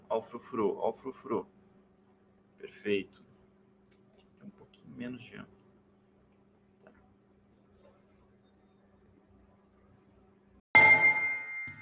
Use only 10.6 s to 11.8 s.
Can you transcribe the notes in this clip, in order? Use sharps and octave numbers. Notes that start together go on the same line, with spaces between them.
C7